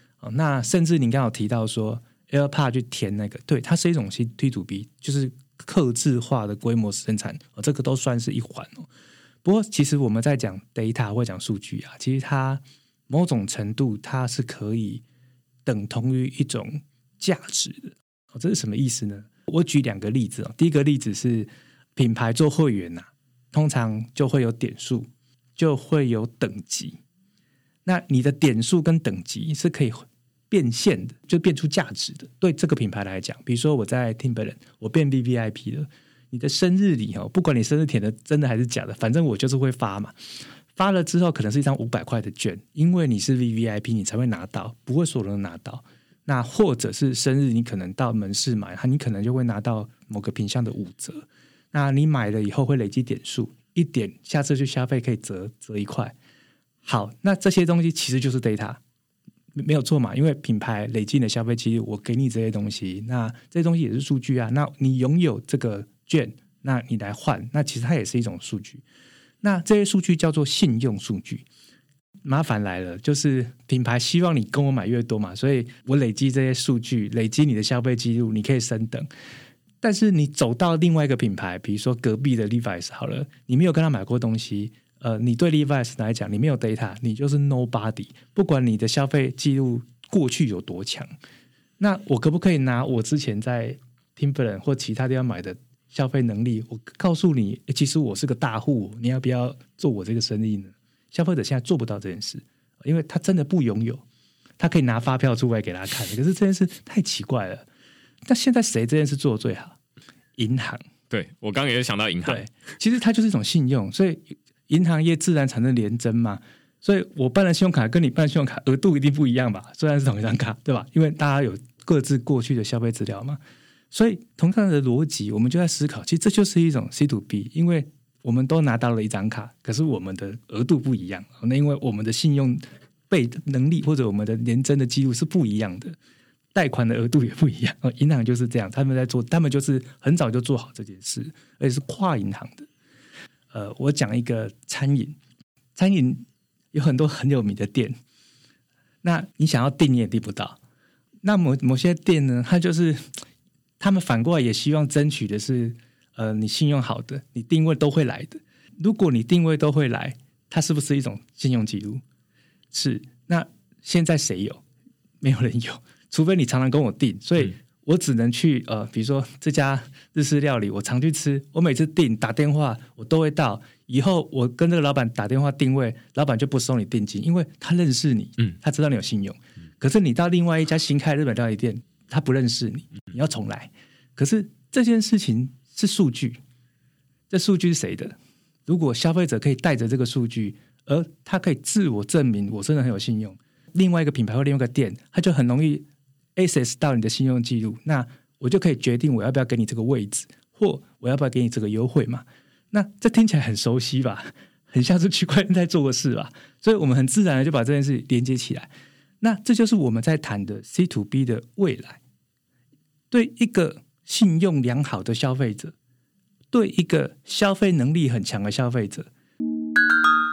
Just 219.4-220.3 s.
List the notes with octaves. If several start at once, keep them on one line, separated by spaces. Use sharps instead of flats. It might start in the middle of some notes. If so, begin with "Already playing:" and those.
Already playing: A#3 D#4
F#6 G#6
F6 G6
D#6 F6